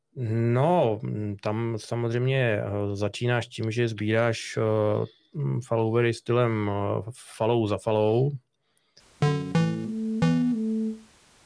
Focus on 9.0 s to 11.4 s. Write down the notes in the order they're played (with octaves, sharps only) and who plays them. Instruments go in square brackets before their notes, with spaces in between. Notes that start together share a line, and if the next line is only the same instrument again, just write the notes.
[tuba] F#2 [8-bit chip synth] D3
[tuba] A2 [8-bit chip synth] E3
[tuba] A3
[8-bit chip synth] E3 [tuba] B3
[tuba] A3